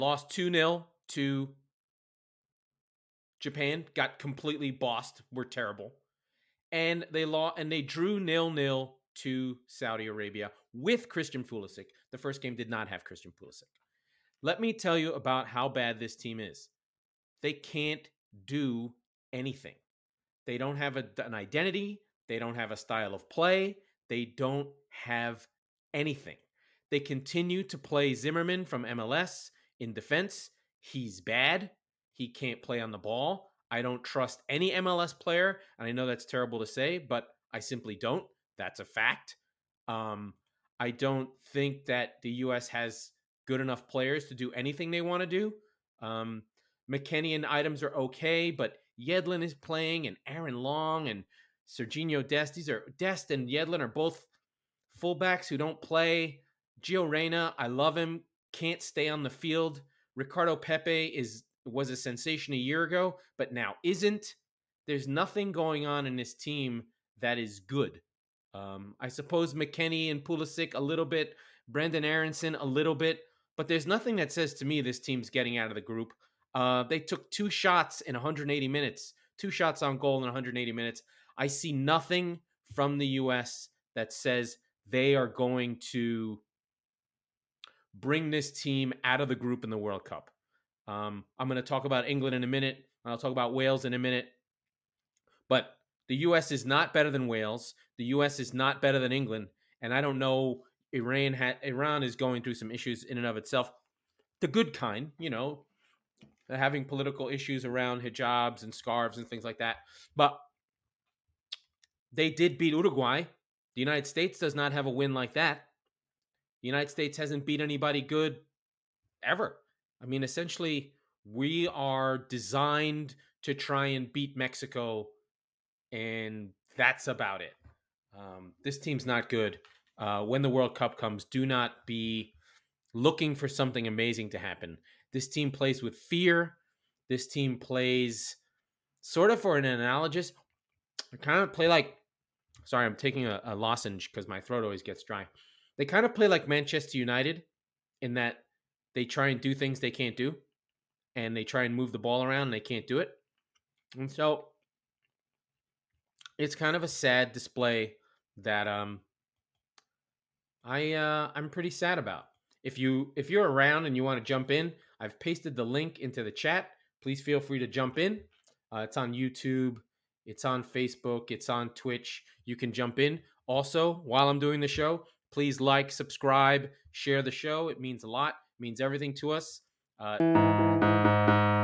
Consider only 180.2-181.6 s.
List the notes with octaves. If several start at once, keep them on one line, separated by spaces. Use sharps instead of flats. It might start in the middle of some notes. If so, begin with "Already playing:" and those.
Already playing: E3
G#2
E3
G#2
G#2
G#2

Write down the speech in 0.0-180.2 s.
lost 2 0 to Japan, got completely bossed, were terrible. And they lost and they drew nil nil to Saudi Arabia with Christian Pulisic. The first game did not have Christian Pulisic. Let me tell you about how bad this team is. They can't do anything. They don't have a, an identity. They don't have a style of play. They don't have anything. They continue to play Zimmerman from MLS in defense. He's bad. He can't play on the ball. I don't trust any MLS player. And I know that's terrible to say, but I simply don't. That's a fact. Um, I don't think that the U.S. has good enough players to do anything they want to do. Um, McKennie and Adams are okay, but Yedlin is playing, and Aaron Long and Serginho Dest. These are Dest and Yedlin are both fullbacks who don't play. Gio Reyna, I love him, can't stay on the field. Ricardo Pepi is was a sensation a year ago, but now isn't. There's nothing going on in this team that is good. Um, I suppose McKennie and Pulisic a little bit, Brenden Aaronson a little bit, but there's nothing that says to me this team's getting out of the group. Uh, they took two shots in 180 minutes, two shots on goal in 180 minutes. I see nothing from the U.S. that says they are going to bring this team out of the group in the World Cup. Um, I'm going to talk about England in a minute. I'll talk about Wales in a minute. But the U.S. is not better than Wales. The U.S. is not better than England. And I don't know. Iran ha- Iran is going through some issues in and of itself. The good kind, you know, having political issues around hijabs and scarves and things like that. But they did beat Uruguay. The United States does not have a win like that. The United States hasn't beat anybody good ever. I mean, essentially, we are designed to try and beat Mexico, and that's about it. Um, this team's not good. Uh, when the World Cup comes, do not be looking for something amazing to happen. This team plays with fear. This team plays sort of for an analogous, kind of play like. Sorry, I'm taking a, a lozenge because my throat always gets dry. They kind of play like Manchester United in that they try and do things they can't do, and they try and move the ball around and they can't do it. And so it's kind of a sad display that um I uh I'm pretty sad about. If you if you're around and you want to jump in, I've pasted the link into the chat. Please feel free to jump in. Uh, it's on YouTube, it's on Facebook, it's on Twitch. You can jump in. Also, while I'm doing the show, please like, subscribe, share the show. It means a lot it means everything to us. Uh,